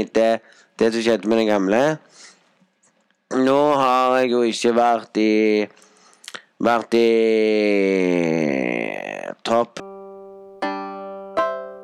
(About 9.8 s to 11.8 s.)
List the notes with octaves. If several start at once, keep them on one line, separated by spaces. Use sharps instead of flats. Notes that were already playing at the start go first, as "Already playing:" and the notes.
Already playing: G3
G3 D4
C5 E5